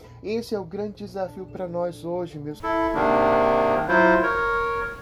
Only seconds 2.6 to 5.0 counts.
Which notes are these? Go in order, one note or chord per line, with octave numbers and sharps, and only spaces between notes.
E4 A4
G#2 C3 D#3 A#3 D4
F#3 E4 F4 C5
A#4 C#5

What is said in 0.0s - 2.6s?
Esse é o grande desafio para nós hoje, meus